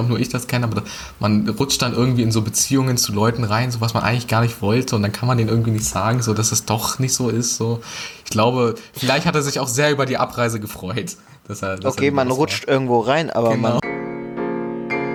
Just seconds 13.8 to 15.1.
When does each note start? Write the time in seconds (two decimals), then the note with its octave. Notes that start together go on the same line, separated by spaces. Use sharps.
13.82 C#3 F3 A#3 B6 C#7
14.37 C#3 F3 A#3
14.90 C#3 F3 A#3 C7 D7